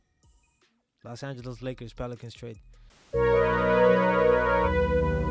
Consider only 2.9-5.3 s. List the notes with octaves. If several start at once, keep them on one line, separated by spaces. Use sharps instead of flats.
B1 A#4 C#5
B4 D#5
B4
B1 A#4 C#5
B4
C#5
B1 B4 D#5
A#4 C#5
B1 B4
A#4 C#5
A#4
D#2 B4
D#2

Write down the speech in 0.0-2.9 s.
Los Angeles Lakers Pelicans trade.